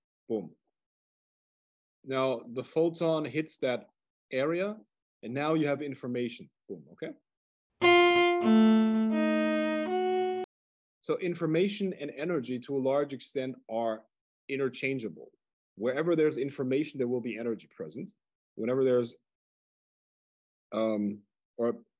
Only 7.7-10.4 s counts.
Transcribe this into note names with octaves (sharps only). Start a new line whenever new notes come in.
F4
A3
D#4
F#4